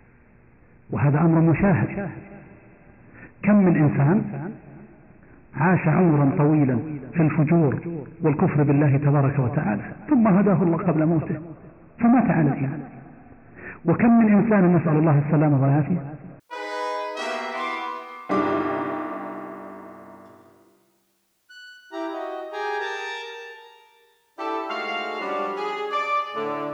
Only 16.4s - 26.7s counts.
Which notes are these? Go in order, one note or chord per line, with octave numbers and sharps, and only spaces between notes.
D#4 G#4 B4
A#3 B3 F#4 G4 E5
B3 E4 C6 D6
G1 C2 D4 D#4 G4 D6
F#6
E4 G4 A#5
F#4 D#5
G4 G#4 G5 G#5 A#5
A#4 A5 A#5
D4 E4 G4 A4
G#2 G#3 A3 F#4 F5
F3 G3 C#4 D4 F#4 G4
G#4
D5
A2 D3